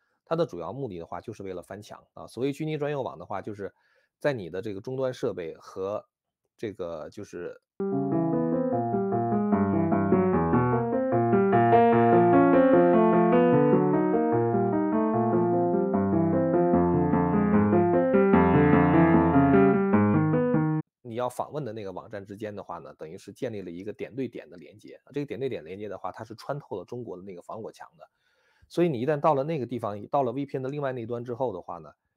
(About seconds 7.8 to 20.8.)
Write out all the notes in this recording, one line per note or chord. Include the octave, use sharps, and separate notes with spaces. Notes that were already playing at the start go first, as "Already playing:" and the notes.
Already playing: G3
C#3
E3
B3
C4
A#2
G3
A#2
G#3
G2
E3
G2
F#3
E2
B2
A#3
C4
A#2
G3
A#2
A#3
A#2
F3
C#4
C4
F3
A3
F3
B3
D3
F#3
D#4
A#3
A#2
G3
D#4
A3
A#2
F3
C4
G3
G2
E3
C4
F3
F2
D3
F2
G#3
G#2
F3
C4
G3
F2
D3
F2
E3
F2
C#3
G3
G3
G#2
D#3
B3
D#3